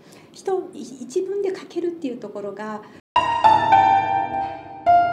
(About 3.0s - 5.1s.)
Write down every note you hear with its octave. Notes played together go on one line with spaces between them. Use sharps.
A#5
A5
G5
F5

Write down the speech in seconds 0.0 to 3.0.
人い一文で書けるっていうところが